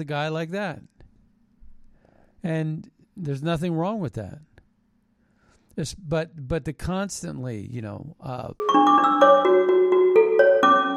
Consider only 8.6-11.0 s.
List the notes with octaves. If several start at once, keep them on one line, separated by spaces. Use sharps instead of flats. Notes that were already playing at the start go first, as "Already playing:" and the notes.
Already playing: G#4
C#6
D4
D6
D4
E6
C#5 D6
F#4
F#4
F#4
A4
C#5
C#4 D6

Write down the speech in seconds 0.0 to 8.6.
guy like that. And there's nothing wrong with that. But but to constantly, you know, uh,